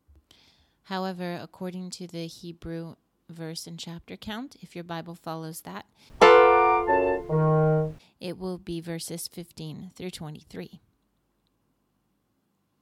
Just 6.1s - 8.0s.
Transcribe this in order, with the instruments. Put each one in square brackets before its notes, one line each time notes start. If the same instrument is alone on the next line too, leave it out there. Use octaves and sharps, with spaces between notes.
[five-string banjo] F4 A4 B4 [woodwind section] F#5 A#5 D6
[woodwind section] F#2 A5
D#3